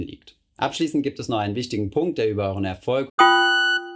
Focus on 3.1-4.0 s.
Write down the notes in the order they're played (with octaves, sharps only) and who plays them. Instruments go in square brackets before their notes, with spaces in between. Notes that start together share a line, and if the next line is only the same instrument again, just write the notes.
[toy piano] F4 G5 D#6 [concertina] F#6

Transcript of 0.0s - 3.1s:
liegt. Abschließend gibt es noch einen wichtigen Punkt, der über euren Erfolg